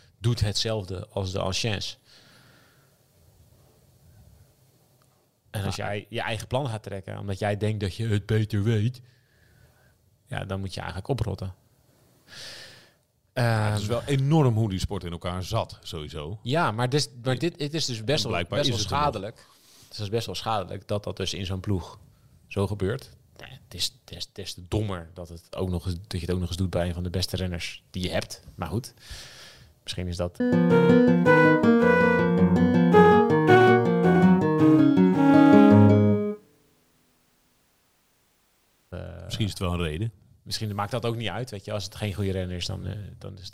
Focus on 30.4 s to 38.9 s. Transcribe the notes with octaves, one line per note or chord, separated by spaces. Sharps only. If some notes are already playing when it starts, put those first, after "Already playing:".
Already playing: B3
F3
C#3 A#4
B3
F3
D#3 B4
D#4
A#3
F2 B4
A#3
F3
F#2
B3
F3
F#2 G#4
A#3
D#3
A#2 F#4
A#3
F3
F2 F#4
F#3
D#3
C#3 D#4
C#4
F#3
D#3 C#4
D#4
G#3
G#2
G#3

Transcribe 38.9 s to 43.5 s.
eh, Misschien is het wel een reden. misschien maakt dat ook niet uit. Weet je, als het geen goede renner is, dan, eh, dan is het...